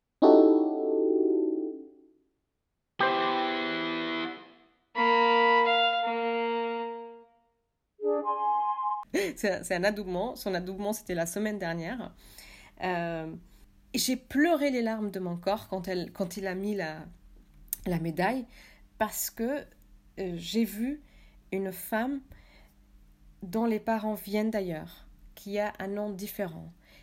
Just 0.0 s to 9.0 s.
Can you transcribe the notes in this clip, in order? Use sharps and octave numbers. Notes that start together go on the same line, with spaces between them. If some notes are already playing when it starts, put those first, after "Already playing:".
C#4 D#4 E4 F#4 G4 A4
B3 E4 G4 C5
A#3 B5
F5
A#3
D4 G#4
G#5 C6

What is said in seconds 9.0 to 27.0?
C'est un, adoubement. Son adoubement, c'était la semaine dernière. Euh, j'ai pleuré les larmes de mon corps quand, elle, quand il a mis la, la médaille, parce que euh, j'ai vu une femme dont les parents viennent d'ailleurs, qui a un nom différent,